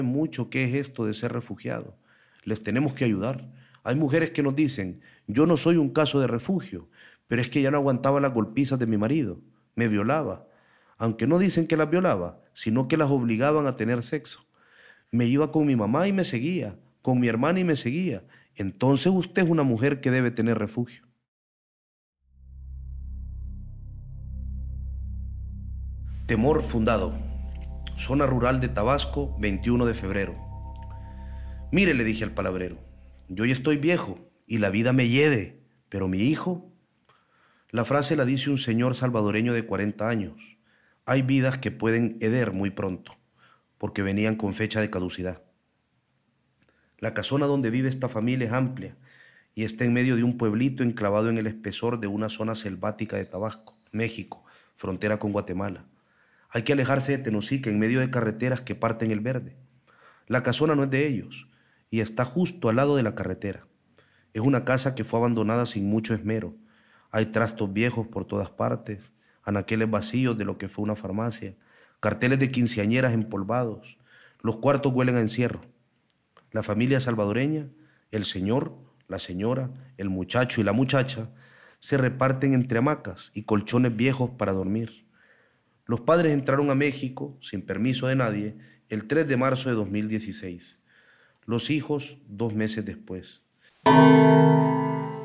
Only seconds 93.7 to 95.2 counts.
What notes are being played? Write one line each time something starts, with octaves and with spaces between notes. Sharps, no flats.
C3 D#3 A3 A#5 B5